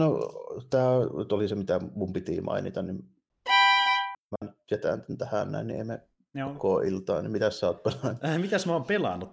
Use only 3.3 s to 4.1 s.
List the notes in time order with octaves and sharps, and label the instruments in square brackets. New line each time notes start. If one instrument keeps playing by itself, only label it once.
[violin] G5 B5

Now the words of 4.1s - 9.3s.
mä jätän tähän näin, niin emme Joo. koko iltaa, niin mitä sä oot pelannut? Äh, mitäs mä oon pelannut?